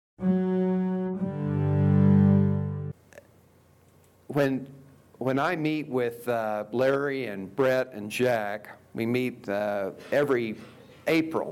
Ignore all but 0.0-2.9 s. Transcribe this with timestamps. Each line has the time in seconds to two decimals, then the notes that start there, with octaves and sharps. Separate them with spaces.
0.21 F#3
1.19 G2 D3 G3